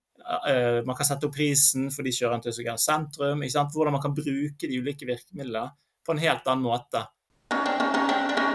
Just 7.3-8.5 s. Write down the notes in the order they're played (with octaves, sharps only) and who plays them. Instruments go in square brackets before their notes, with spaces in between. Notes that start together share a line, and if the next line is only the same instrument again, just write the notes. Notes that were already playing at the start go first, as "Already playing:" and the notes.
[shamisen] C#4 D#4
C4 D4
C#4 D#4
C#4 D#4
C4 D4
D4
C#4 D#4